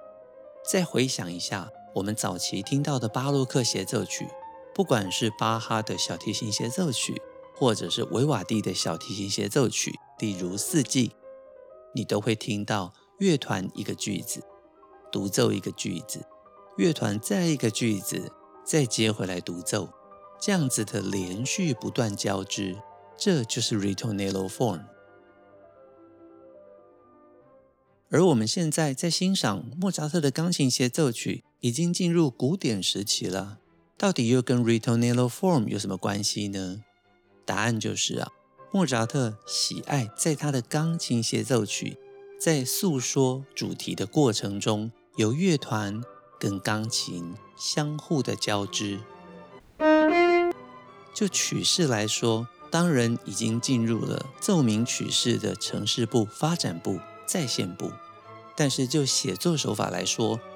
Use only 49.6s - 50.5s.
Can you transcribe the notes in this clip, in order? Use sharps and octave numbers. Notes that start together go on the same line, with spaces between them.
D#4
F4